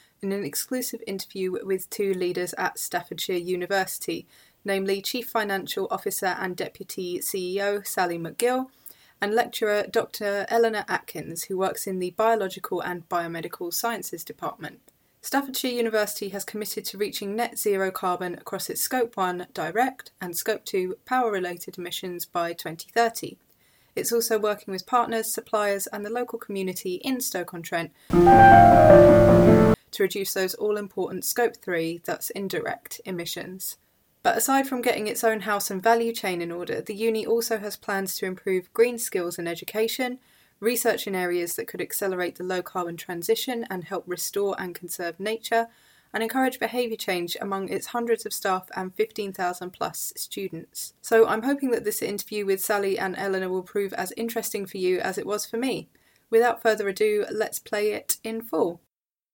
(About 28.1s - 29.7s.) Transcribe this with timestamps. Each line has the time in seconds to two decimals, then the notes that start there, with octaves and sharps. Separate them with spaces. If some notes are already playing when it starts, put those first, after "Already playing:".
28.13 F3
28.26 G5
28.32 A2
28.39 G5
28.51 A2 F5
28.64 E5
28.71 A2
28.77 D#5
28.90 F3 D5
29.08 A2
29.28 A#1
29.47 A3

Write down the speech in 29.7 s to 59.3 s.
to reduce those all important Scope 3, that's indirect, emissions. But aside from getting its own house and value chain in order, the uni also has plans to improve green skills in education, research in areas that could accelerate the low carbon transition and help restore and conserve nature, and encourage behaviour change among its hundreds of staff and 15,000 plus students. So I'm hoping that this interview with Sally and Eleanor will prove as interesting for you as it was for me. Without further ado, let's play it in full.